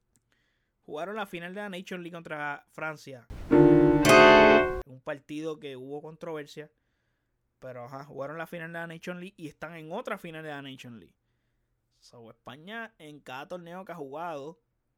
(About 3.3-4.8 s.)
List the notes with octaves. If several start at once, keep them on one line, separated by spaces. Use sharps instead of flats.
D3 D#3 F4
A3 F#4 G#4 C5 E5